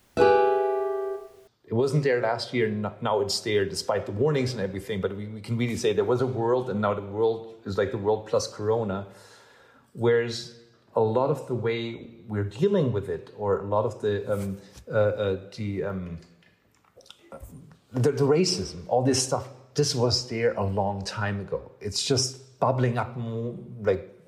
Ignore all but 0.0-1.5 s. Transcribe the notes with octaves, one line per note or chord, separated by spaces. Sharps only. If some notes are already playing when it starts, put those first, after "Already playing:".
G4 G#4 B4 E5